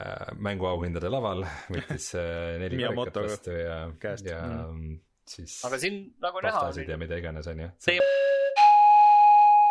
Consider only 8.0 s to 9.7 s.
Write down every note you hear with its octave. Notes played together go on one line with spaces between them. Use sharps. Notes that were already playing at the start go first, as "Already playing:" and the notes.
Already playing: C#5
G#5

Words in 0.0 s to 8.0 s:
mänguauhindade laval, võttis äh, neli karikat vastu ja, ja Mm. siis aga siin nagu näha, ja mida iganes, on ju.